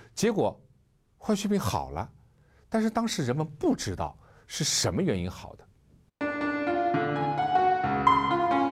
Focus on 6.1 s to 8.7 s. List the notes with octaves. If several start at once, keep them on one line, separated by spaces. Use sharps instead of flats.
D4
D4
F4
D3
G#5
F#5
F#4
C#2
C6
F4
C#4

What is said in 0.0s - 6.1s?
结果坏血病好了。但是当时人们不知道是什么原因好的。